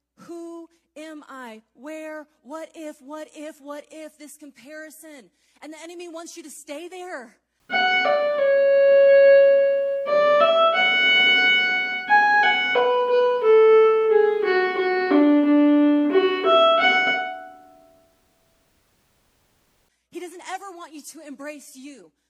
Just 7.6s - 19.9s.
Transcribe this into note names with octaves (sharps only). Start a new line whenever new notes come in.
F#5
D5
C#5
D5
E5
F#5
G#5
F#5
B4
B4
A4
G#4
F#4
F#4
D4
D4
F#4
E5
F#5